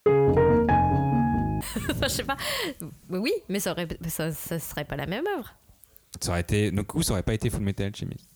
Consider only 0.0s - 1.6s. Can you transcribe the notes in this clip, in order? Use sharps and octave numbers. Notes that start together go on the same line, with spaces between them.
C#3 G#4
F1
A#4
D#2
F1 G#5
C#3
D#2
G#1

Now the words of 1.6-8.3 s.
Enfin, je sais pas. Oui, mais ça, aurait, ça, ça serait pas la même œuvre. Ça aurait été, donc, ou ça aurait pas été Full Metal Alchemist?